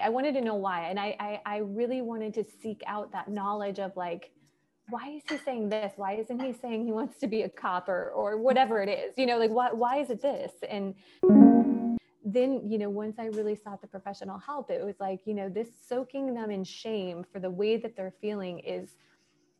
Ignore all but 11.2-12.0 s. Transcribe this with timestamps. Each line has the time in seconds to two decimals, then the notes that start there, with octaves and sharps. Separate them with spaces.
11.23 F#4
11.29 G#3
11.35 C#4
11.41 A#3